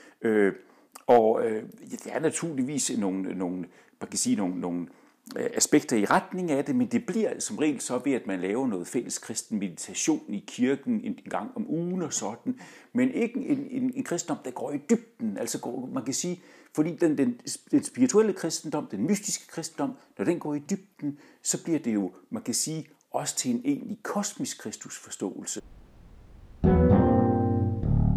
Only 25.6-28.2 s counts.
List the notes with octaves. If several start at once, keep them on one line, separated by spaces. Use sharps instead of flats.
E2 F#3 G#3 B3
G2 A#2 A#3 C4
D1